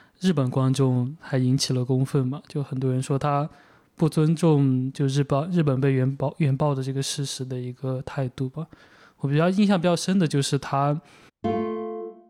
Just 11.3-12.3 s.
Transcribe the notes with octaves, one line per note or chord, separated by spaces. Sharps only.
A3 F4